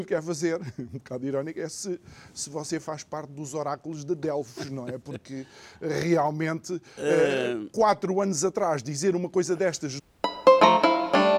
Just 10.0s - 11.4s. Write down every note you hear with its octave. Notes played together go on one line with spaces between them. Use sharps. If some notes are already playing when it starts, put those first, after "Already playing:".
B5
C5
F3 A3 A#5
E4 F5
G3 A3 D4